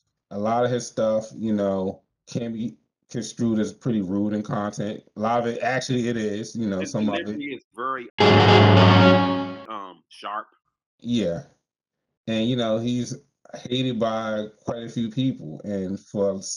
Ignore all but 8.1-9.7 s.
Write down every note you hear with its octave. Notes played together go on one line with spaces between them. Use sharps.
G#2 F#3 G#4
F#4
G#4
C#4